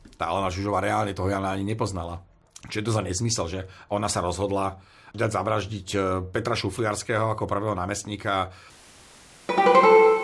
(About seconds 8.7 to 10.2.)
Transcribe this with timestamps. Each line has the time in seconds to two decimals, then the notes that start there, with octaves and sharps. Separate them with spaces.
9.49 B4
9.58 G4
9.66 B4
9.75 C5
9.83 A4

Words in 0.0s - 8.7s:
Tá Alena Žužová reálne toho Jana ani nepoznala. Čiže to za nezmysel, že ona sa rozhodla dať zavraždiť e, Petra Šufliarského ako prvého námestníka